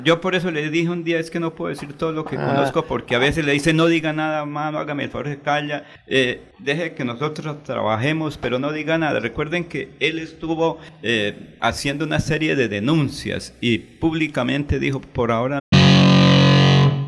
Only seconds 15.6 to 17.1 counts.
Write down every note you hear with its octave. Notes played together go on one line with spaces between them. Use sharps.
C#3 F#3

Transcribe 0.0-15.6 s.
Yo por eso le dije un día, es que no puedo decir todo lo que Ah. conozco, porque a veces le dice, no diga nada, mano, hágame el favor, se calla. Eh, deje que nosotros trabajemos, pero no diga nada. Recuerden que él estuvo eh, haciendo una serie de denuncias y públicamente dijo, por ahora